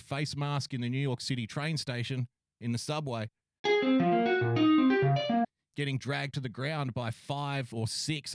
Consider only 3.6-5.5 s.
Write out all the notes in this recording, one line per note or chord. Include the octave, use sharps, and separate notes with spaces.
G#4
C4
F3
A#3
F#4
A#2
D#4
C4
G4
C#3
D5
A#3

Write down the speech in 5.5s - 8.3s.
getting dragged to the ground by five or six.